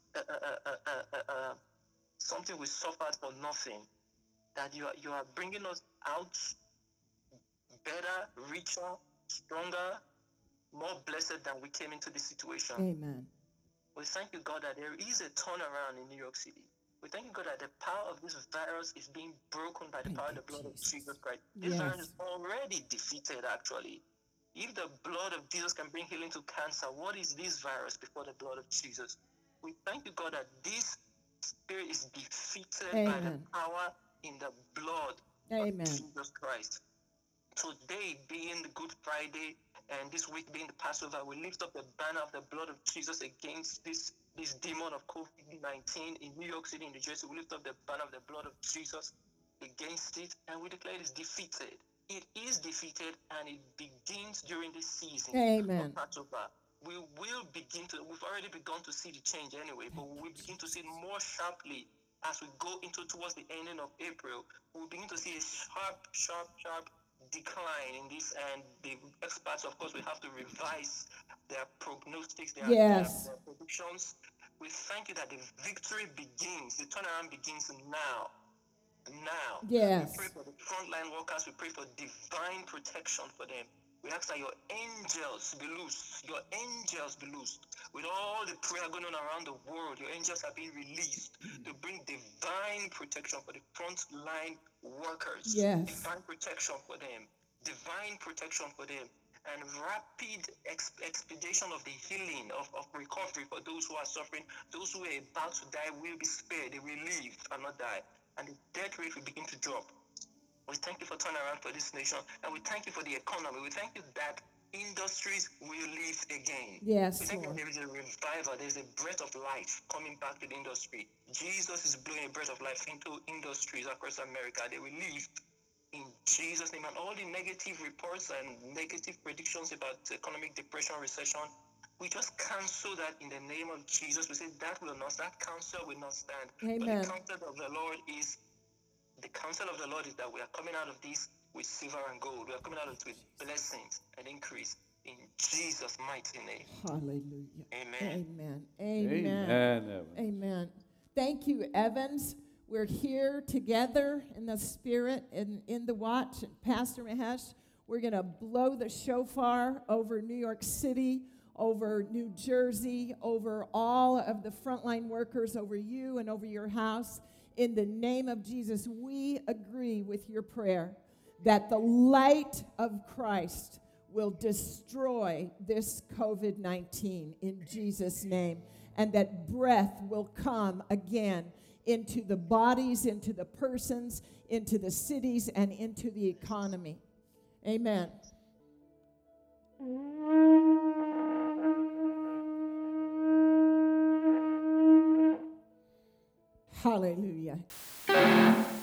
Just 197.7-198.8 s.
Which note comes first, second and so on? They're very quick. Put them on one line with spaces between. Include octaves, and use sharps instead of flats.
G4 C#5 F4 A3